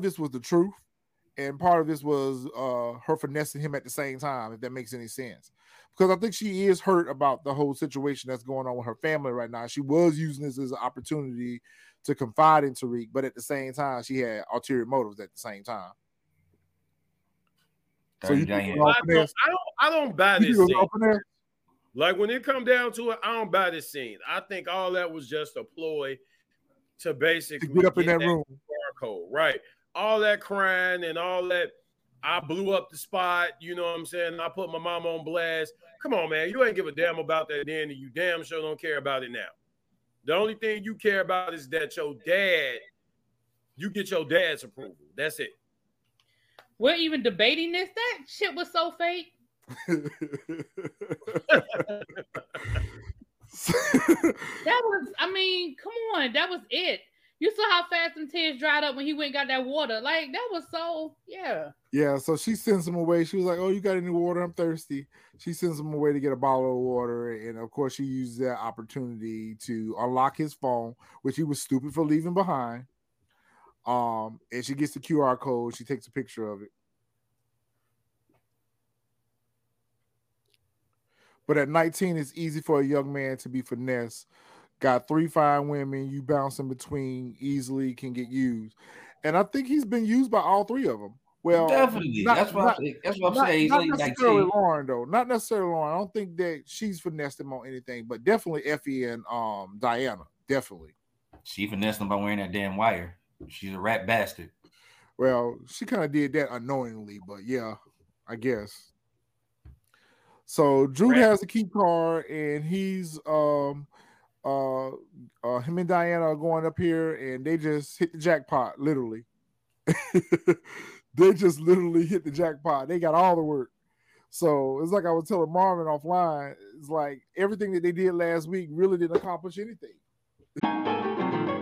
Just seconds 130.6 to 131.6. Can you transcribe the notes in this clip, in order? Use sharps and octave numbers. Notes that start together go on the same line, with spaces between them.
A3 D#4 F5 G#5
G#2 A#3 A4 C5 E5 G#5
A3 G4
C3 F#3 G3 F4
A#2 D#3 F3 A3
G2 C#5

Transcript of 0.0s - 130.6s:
this was the truth, and part of this was uh, her finessing him at the same time. If that makes any sense, because I think she is hurt about the whole situation that's going on with her family right now. She was using this as an opportunity to confide in Tariq, but at the same time, she had ulterior motives at the same time. So you think it was all I don't. I don't, I don't buy this think it was scene. Like when it come down to it, I don't buy this scene. I think all that was just a ploy to to basically get up in that that room. QR code, right? All that crying and all that. I blew up the spot. You know what I'm saying? I put my mom on blast. Come on, man. You ain't give a damn about that then, and you damn sure don't care about it now. The only thing you care about is that your dad, you get your dad's approval. That's it. We're even debating this. That shit was so fake. That was, I mean, come on, that was it. You saw how fast them tears dried up when he went got that water. Like that was so, yeah. Yeah, so she sends him away. She was like, "Oh, you got any water? I'm thirsty." She sends him away to get a bottle of water, and of course, she uses that opportunity to unlock his phone, which he was stupid for leaving behind. Um, and she gets the QR code. She takes a picture of it. But at 19, it's easy for a young man to be finesse. Got three fine women, you bouncing between easily can get used. And I think he's been used by all three of them. Well, Definitely. not- that's what not- I'm, that's what I'm not, saying. Not like necessarily 10. Lauren though. Not necessarily Lauren. I don't think that she's finessed him on anything, but definitely Effie and um Diana. Definitely. She finessed him by wearing that damn wire. She's a rat bastard. Well, she kind of did that unknowingly, but yeah, I guess. So Dru has a key card, and he's um uh uh him and Diana are going up here, and they just hit the jackpot, literally. they just literally hit the jackpot. They got all the work. So it's like I was telling Marvin offline. It's like everything that they did last week really didn't accomplish anything.